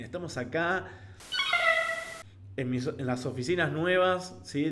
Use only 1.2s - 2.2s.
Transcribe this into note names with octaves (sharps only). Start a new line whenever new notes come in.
F#6
C#6
D#6
F5
E5